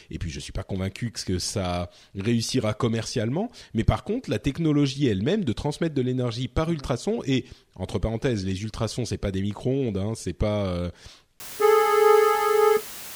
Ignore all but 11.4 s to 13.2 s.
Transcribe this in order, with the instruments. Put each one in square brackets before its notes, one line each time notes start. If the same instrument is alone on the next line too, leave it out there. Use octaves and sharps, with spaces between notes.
[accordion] G#4 A4